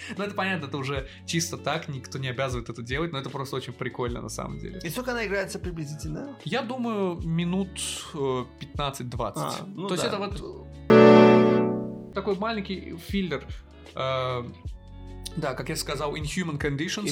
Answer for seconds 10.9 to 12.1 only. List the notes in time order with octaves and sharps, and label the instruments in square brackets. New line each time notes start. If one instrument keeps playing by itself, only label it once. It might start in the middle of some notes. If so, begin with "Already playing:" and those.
Already playing: [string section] B2 F#3 A3 D4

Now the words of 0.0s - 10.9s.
Ну, это понятно, это уже чисто так, никто не обязывает это делать, но это просто очень прикольно на самом деле. И сколько она играется приблизительно? Я думаю, минут э, 15-20. А, ну То есть да. это вот э,